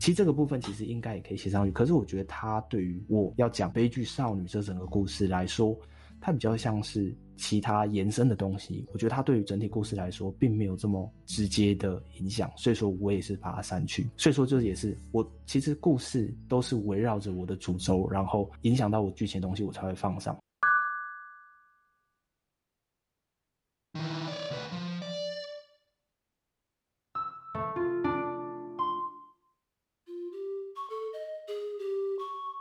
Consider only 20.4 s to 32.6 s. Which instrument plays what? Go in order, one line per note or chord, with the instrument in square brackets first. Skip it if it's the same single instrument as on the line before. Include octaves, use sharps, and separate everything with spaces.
[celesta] D6 F#6 G#6
[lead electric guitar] D#3 E3
C#5 D5
D2 B4
F3
D5
[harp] E6
A3
F4
D4
C6
[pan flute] F4
G4
C#6
A4
D#5
G#4
G4
C#6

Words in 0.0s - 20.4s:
其实这个部分其实应该也可以写上去，可是我觉得他对于我要讲悲剧少女这整个故事来说，它比较像是。其他延伸的东西，我觉得它对于整体故事来说并没有这么直接的影响，所以说我也是把它删去。所以说这也是我其实故事都是围绕着我的主轴，然后影响到我剧情的东西我才会放上。